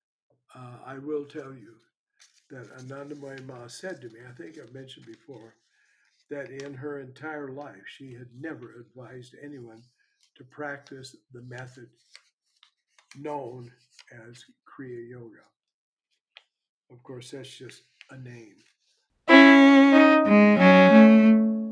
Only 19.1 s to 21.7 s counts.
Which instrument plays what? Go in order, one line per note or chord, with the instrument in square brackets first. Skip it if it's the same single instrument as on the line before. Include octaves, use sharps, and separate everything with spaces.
[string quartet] C#4 [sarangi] E4
[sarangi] D#4
[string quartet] G#3
[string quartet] F#3 [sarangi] C#4
[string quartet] A3